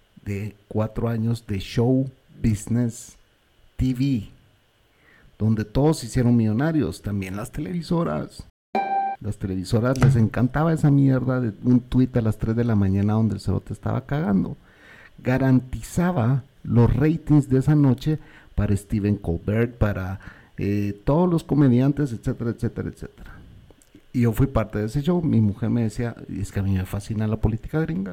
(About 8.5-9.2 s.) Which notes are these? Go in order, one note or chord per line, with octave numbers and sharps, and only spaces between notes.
G5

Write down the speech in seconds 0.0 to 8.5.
de cuatro años de show business TV, donde todos se hicieron millonarios, también las televisoras.